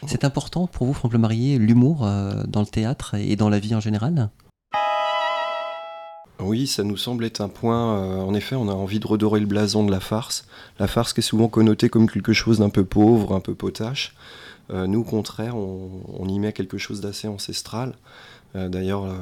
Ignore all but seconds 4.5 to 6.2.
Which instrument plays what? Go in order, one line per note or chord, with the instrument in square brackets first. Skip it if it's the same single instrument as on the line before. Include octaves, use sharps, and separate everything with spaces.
[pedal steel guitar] D#5 [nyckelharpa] E5 [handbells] G#5 [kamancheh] B5